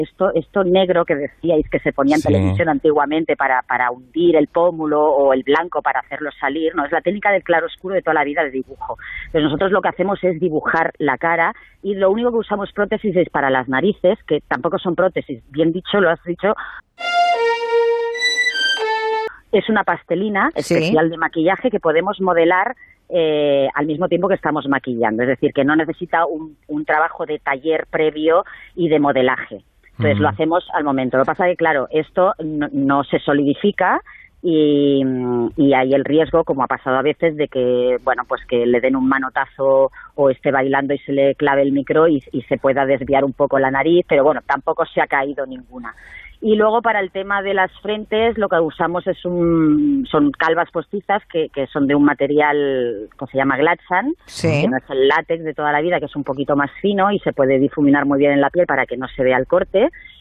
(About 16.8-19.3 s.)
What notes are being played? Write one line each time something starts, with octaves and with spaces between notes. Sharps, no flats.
F5
A#4
A#4
B6
G6
A4